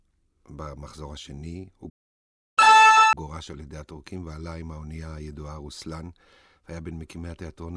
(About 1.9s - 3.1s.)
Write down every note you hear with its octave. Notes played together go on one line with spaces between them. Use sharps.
A5 E6